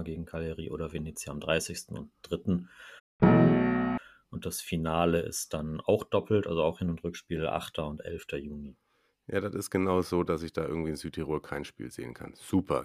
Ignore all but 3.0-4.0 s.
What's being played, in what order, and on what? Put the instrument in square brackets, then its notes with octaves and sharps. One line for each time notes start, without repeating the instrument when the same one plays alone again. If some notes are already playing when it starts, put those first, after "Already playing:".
[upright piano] B1 B2 A3 [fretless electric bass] E3 G#3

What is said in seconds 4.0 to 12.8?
Und das Finale ist dann auch doppelt, also auch Hin- und Rückspiel 8. und 11. Juni. Ja, das ist genau so, dass ich da irgendwie in Südtirol kein Spiel sehen kann. Super,